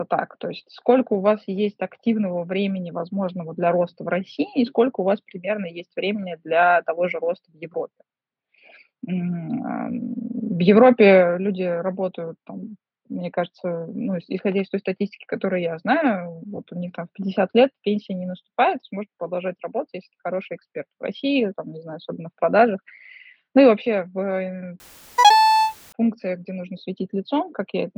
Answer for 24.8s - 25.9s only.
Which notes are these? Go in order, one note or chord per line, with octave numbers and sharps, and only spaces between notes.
B5
G#5
A5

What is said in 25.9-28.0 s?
функциях, где нужно светить лицом, как я это